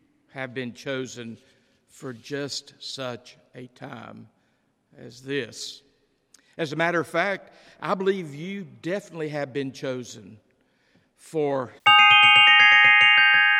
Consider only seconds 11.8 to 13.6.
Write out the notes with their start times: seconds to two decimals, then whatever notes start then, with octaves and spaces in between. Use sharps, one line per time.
11.86 G#5 D#6 G6 C#7 F7
11.99 C7 D#7
12.10 D#7 G7
12.23 C#7 F7
12.36 C#7 F7
12.47 A#6 C#7
12.60 G#6 C7
12.72 A#6 C#7
12.84 C7 D#7
13.01 C#7 F7
13.18 G6
13.34 G#6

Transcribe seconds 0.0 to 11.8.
have been chosen for just such a time as this. As a matter of fact, I believe you definitely have been chosen for